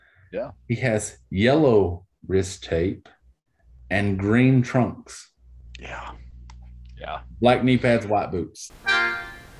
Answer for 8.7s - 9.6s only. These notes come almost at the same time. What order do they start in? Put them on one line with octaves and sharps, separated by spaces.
A#3 G4 G5 F4